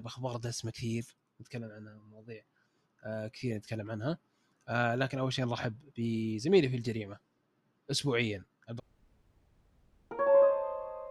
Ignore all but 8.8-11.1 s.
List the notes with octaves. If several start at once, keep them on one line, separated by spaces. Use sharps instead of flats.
A#4
C#5
A5
C5
D#5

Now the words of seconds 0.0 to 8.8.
بأخبار دسمة كثير. نتكلم عنها مواضيع آه كثير نتكلم عنها. آه لكن أول شيء نرحب بزميلي في الجريمة اسبوعيا عبد